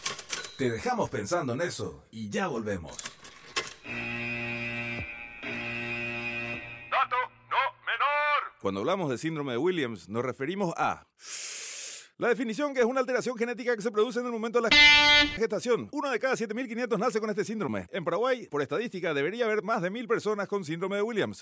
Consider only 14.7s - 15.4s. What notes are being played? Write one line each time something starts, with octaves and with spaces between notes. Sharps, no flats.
D4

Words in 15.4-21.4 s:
gestación. Uno de cada 7.500 nace con este síndrome. En Paraguay, por estadística, debería haber más de 1.000 personas con síndrome de Williams.